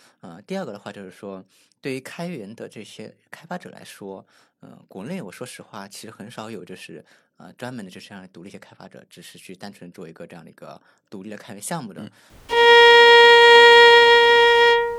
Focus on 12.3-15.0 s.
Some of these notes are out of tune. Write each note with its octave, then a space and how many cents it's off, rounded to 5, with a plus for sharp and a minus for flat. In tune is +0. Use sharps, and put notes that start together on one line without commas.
A#4 +20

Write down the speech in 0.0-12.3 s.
呃，第二个的话就是说，对于开源的这些开发者来说，嗯、国内我说实话，其实很少有就是呃专门的就这样独立一些开发者，只是去单纯做一个这样的一个独立的开源项目的。